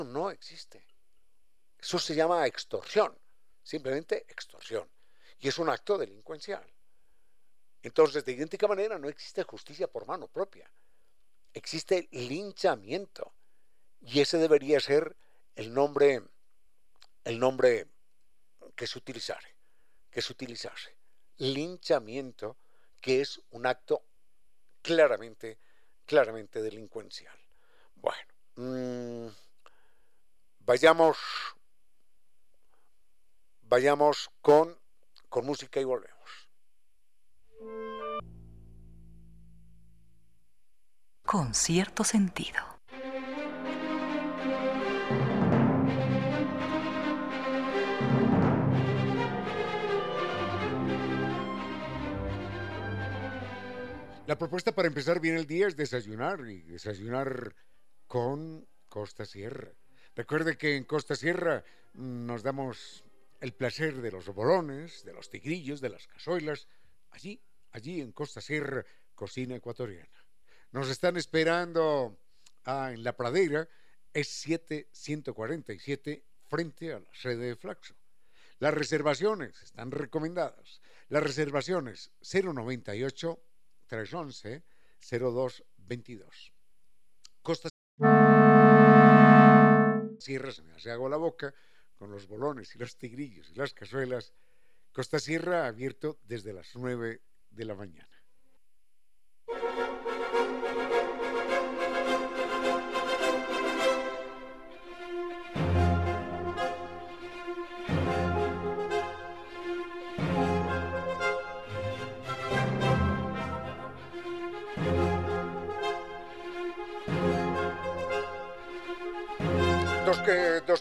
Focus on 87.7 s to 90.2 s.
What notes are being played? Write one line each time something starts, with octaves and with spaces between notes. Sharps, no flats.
D3 G#3 A3 B3 A4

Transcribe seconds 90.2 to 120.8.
Sierra, se me hace agua la boca, con los bolones y los tigrillos y las cazuelas. Costa Sierra abierto desde las 9 de la mañana. Dos,